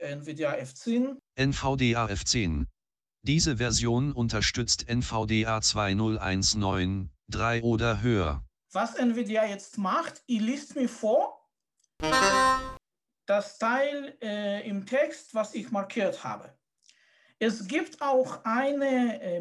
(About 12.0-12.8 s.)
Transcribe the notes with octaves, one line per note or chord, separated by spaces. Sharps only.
D#3
C4
G3
C4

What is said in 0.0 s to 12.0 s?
NVDA F10. NVDA F10. Diese Version unterstützt NVDA 2019.3 oder höher. Was NVIDIA jetzt macht, ihr liest mir vor,